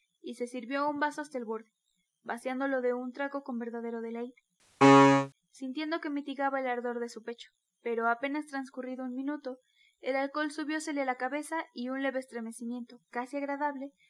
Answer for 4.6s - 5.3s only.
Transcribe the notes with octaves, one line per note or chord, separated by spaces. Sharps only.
C#3